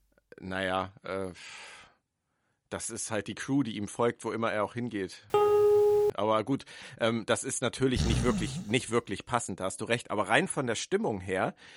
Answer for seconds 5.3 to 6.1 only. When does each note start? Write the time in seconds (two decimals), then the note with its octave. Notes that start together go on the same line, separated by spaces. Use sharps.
5.34 G#4